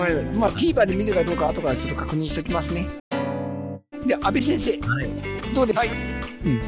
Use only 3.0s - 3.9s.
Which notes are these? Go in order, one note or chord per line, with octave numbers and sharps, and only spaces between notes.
G2 C#3 B3 C#4 D4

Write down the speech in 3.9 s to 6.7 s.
で、安倍先生、はい。どうですか、はいうん。